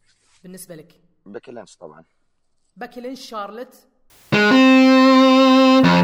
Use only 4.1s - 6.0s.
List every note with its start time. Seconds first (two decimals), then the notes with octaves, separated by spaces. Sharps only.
4.34 G#3
4.51 C4
5.84 F2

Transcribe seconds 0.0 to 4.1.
بالنسبة لك لينش طبعا باكي لينش شارلت